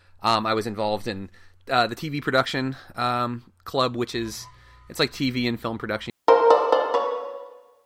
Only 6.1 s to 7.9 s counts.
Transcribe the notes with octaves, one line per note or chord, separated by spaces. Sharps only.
A#4 C5
C5 D5
C5 D5
B4 C#5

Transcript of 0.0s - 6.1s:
Um, I was involved in uh, the TV production um, club, which is it's like TV and film production.